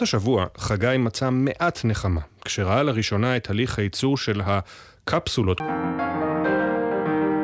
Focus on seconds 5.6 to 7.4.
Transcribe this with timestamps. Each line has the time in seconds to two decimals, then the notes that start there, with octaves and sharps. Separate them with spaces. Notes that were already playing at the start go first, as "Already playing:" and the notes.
Already playing: D#3 G5
5.68 F2
5.84 F2
5.99 C#4 F5
6.14 D#3
6.21 D#5
6.29 D#3
6.44 G3 C5
6.60 A#3
6.76 A#3
6.91 G3
7.06 D#3
7.21 G3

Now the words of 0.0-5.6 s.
השבוע חגי מצא מעט נחמה כשראה לראשונה את הליך הייצור של הקפסולות,